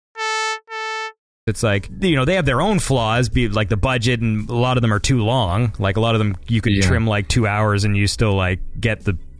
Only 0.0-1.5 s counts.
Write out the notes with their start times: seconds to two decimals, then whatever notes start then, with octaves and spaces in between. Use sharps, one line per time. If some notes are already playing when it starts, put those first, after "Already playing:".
0.18 A4
0.70 A4